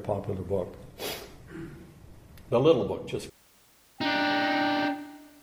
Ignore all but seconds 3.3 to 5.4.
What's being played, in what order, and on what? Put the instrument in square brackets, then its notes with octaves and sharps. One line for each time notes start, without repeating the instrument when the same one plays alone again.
[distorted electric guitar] D4 D#4 [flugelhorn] G5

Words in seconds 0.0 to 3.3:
popular book. The little book just